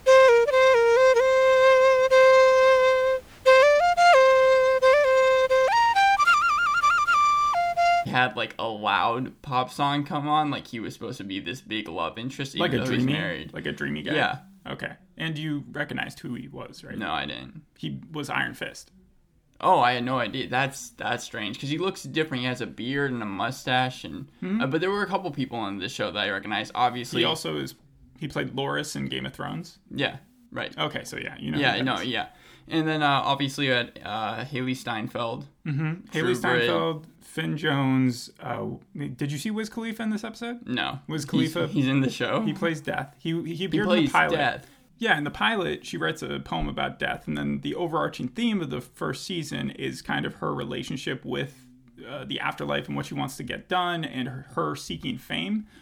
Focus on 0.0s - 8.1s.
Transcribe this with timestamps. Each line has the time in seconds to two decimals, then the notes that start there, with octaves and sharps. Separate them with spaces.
0.07 C5
0.29 A#4
0.46 D5
0.52 C5
0.74 A#4
0.97 C5
1.15 A#4
1.20 C5
2.10 C5
3.46 C5
3.63 D5
3.80 F5
3.97 F5
4.14 C5
4.82 C5
4.93 D5
5.04 C5
5.50 C5
5.68 G5
5.72 A#5
5.95 G5
6.18 D6
6.26 F6
6.34 D6
6.42 F6
6.50 D6
6.58 F6
6.66 D6
6.74 F6
6.82 D6
6.90 F6
6.98 D6
7.07 F6
7.14 D6
7.54 F5
7.76 F5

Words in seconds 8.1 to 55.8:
had like a loud pop song come on, like he was supposed to be this big love interest, even Like a dreamy, married. like a dreamy guy. Yeah. Okay. And you recognized who he was, right? No, I didn't. He was Iron Fist. Oh, I had no idea. That's that's strange because he looks different. He has a beard and a mustache, and uh, but there were a couple people on the show that I recognized. Obviously, He also is. He played Loras in Game of Thrones. yeah, right, Okay, so yeah, you know. yeah, no, yeah, and then uh, obviously you had uh, Hailee Steinfeld. Hailee True Grit. Steinfeld, Finn Jones. Uh, did you see Wiz Khalifa in this episode? No, He's- Khalifa- He's, in the show. He plays Death. He he He appeared in the plays pilot. death. Yeah, in the pilot, she writes a poem about death, and then the overarching theme of the first season is kind of her relationship with uh, the afterlife and what she wants to get done, and her, her seeking fame.